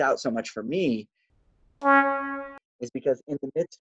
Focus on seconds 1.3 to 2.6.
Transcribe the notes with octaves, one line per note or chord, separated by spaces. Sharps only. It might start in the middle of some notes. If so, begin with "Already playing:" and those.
C#4